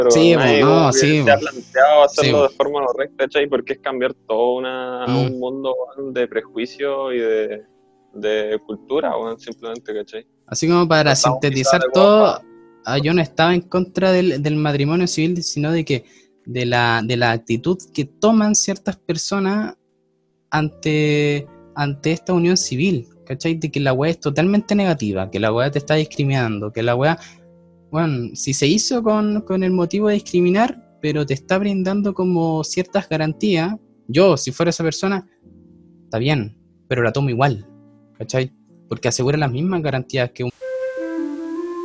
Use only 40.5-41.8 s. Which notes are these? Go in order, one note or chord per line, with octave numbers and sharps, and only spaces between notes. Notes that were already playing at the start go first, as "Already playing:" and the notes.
C5
C5
E4
D4
E4
F4